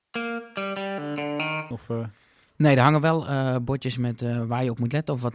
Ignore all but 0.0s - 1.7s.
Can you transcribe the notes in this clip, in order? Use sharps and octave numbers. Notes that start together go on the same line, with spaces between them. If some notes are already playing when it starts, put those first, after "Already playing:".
A#3
G3
G3
D3
D3
D#3